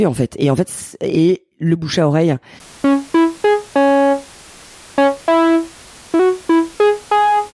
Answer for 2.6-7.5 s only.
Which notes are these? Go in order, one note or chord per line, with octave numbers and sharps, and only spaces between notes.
C#4
E4
G#4
C#4
C#4
E4
E4
F#4
E4
G#4
G#4